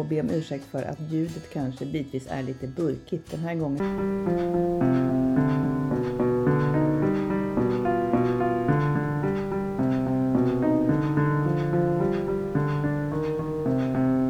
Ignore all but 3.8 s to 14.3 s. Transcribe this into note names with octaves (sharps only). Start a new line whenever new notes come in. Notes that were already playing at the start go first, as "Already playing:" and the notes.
Already playing: G3
G3
F3
F3
C3
C3
D3
D3
B2
B2
D3
D#4
G3
G3
B2
F4
B2
F4
D3
D3
G3
G3
C3
C3
B2
D#4
D3
D3
F3
F3
G3
G3
D3
D4
D#3
D#3
C3
C3